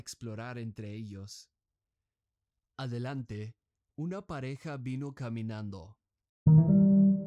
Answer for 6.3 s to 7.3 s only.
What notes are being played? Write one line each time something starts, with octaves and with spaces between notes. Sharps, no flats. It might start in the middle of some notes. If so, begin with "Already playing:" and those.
D#3
E3
G3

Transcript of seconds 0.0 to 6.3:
explorar entre ellos. Adelante, una pareja vino caminando.